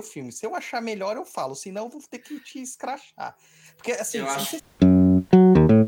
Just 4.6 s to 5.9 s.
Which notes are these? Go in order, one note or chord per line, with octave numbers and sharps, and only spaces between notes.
F#2
F#3
D#2
A2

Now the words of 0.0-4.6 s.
o filme. Se eu achar melhor, eu falo, senão eu vou ter que te escrachar. Porque assim, eu se